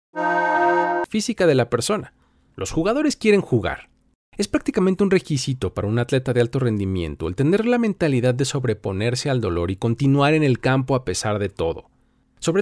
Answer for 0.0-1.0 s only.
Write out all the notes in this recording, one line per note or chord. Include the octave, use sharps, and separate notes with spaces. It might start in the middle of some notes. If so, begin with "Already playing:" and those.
F3 D#4 F4